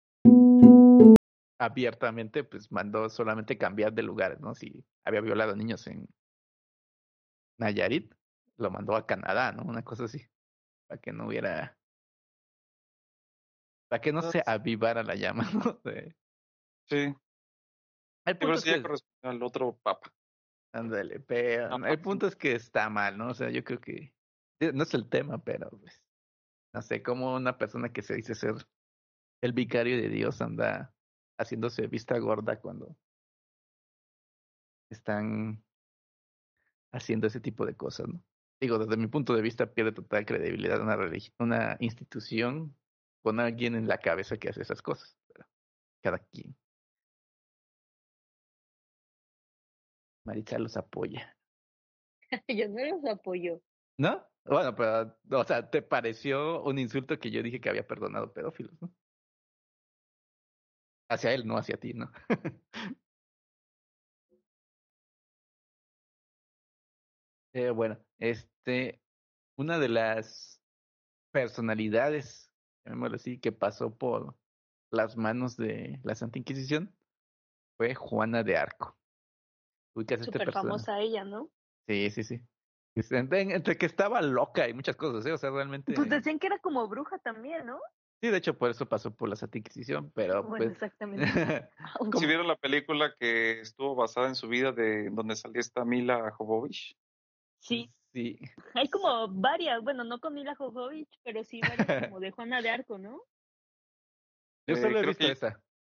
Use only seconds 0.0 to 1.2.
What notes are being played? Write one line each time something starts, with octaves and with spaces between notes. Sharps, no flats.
B3
B3
A3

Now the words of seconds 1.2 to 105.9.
abiertamente, pues mandó solamente cambiar de lugares, ¿no? Si había violado niños en Nayarit, lo mandó a Canadá, ¿no? Una cosa así, para que no hubiera, para que no se avivara la llama, ¿no? De- Sí. El punto es ya que, corresponde al otro papa. ándale, pero el punto es que está mal, ¿no? O sea, yo creo que no es el tema, pero pues, no sé, como una persona que se dice ser el vicario de Dios anda haciéndose vista gorda cuando están haciendo ese tipo de cosas, ¿no? Digo, desde mi punto de vista pierde total credibilidad una religi- una institución con alguien en la cabeza que hace esas cosas, pero cada quien. Maritza los apoya. Yo no los apoyo. ¿No? Bueno, pero, o sea, ¿te pareció un insulto que yo dije que había perdonado pedófilos, no? Hacia él, no hacia ti, ¿no? Eh, bueno, este, una de las personalidades, llamémoslo así, que pasó por las manos de la Santa Inquisición fue Juana de Arco. ¿Ubicas este Súper famosa ella, ¿no? Sí, sí, sí. Entre, entre que estaba loca y muchas cosas, ¿eh? O sea, realmente... Pues decían que era como bruja también, ¿no? Sí, de hecho, por eso pasó por la Santa Inquisición, pero bueno, pues... exactamente. Si vieron la película que estuvo basada en su vida de donde salió esta Mila Jovovich. Sí, Sí, hay como varias, bueno, no con Mila Jovovich, pero sí varias como de Juana de Arco, ¿no? yo Eh, solo he creo visto que- esa.